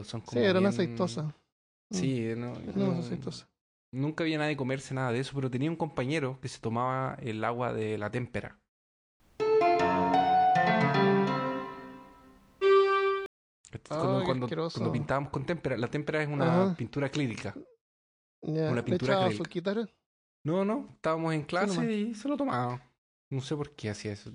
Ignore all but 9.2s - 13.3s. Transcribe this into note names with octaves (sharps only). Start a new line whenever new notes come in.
A4
F4
F#2
F#5
F3
A3
C#3
G3
C4
G4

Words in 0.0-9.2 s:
Son como Sí, eran bien- aceitosas. Sí, no, Mm, no- no, aceitosas. nunca había nadie comerse nada de eso, pero tenía un compañero que se tomaba el agua de la témpera.